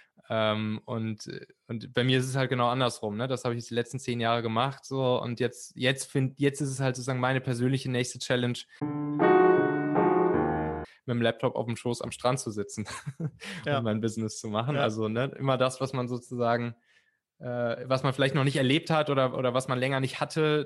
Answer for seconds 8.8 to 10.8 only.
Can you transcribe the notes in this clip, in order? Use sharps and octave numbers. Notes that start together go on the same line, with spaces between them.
D3
F3 G#3 D#4 F#4
D3
F3 G#3 D#4 F#4
D#2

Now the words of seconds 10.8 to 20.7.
mit dem Laptop auf dem Schoß am Strand zu sitzen ja. und mein Business zu machen. Ja. Also ne, immer das, was man sozusagen, äh, was man vielleicht noch nicht erlebt hat oder, oder was man länger nicht hatte,